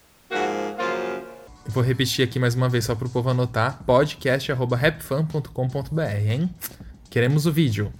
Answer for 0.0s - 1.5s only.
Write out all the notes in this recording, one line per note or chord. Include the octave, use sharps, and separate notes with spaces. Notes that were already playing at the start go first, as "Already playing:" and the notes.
G#2 F3 A#3 F#4
F#2 C#3 F3 A#3 F4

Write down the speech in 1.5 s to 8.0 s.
Vou repetir aqui mais uma vez só pro povo anotar. podcast.rapfan.com.br, hein? Queremos o vídeo.